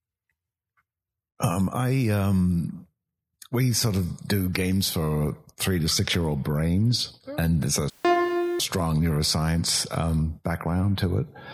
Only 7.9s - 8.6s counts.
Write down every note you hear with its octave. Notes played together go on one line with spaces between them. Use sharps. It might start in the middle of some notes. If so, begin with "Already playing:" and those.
F4